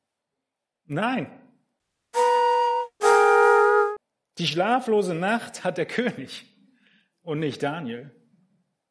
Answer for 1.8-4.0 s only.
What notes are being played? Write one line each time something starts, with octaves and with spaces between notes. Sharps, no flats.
B4 A#5
G#4 A#4 G5